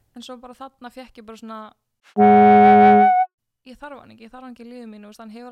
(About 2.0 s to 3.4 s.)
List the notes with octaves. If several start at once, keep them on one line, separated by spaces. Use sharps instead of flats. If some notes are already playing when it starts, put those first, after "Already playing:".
G#3 F#5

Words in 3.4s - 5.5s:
ég þarf hann ekki, ég þarf hann ekki í lífið mínu þú veist, hann hefur